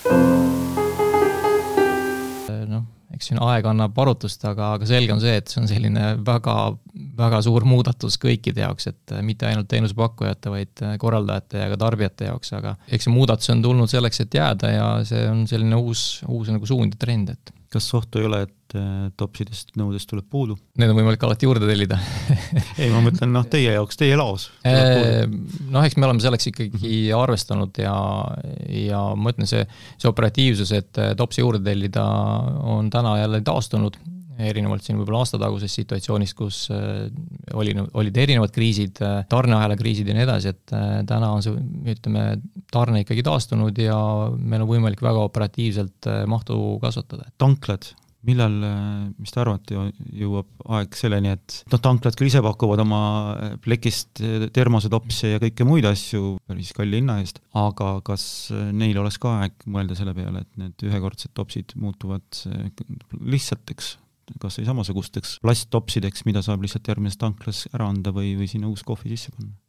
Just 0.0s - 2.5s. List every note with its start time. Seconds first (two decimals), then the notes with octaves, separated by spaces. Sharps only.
0.05 B4
0.10 F2 C3 F3 C5
0.77 G#4
0.99 G#4
1.14 G#4
1.22 G4
1.44 G#4
1.77 G4